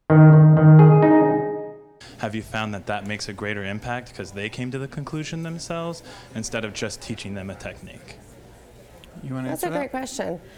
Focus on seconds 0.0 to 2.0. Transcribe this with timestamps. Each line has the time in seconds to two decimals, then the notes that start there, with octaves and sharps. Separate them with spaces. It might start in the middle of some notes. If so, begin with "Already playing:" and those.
0.10 D#3
0.33 D#3
0.57 D#3
0.79 G#4
1.02 D#4